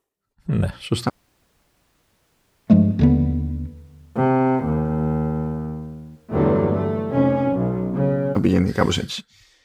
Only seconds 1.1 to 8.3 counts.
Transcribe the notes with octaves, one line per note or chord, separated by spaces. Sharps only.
G2 F3 G#3 A3
D#2 D3 B3
C3
D#2
E2 G2 D3 F#3 A3
A3
F1 C#4
B1
C#3